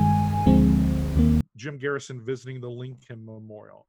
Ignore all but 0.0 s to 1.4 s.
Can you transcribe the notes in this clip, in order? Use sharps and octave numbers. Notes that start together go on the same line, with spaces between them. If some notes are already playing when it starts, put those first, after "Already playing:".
Already playing: G2 D#3 G#3 G#5
D2 D3 F3 G#3 C4
D#2 D#3 A#3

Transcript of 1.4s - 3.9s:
Jim Garrison visiting the Lincoln Memorial.